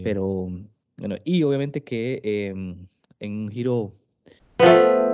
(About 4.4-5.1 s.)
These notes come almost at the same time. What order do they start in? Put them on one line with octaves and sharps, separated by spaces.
B3 F3 A3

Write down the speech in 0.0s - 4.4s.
Pero, bueno, y obviamente que em, en un giro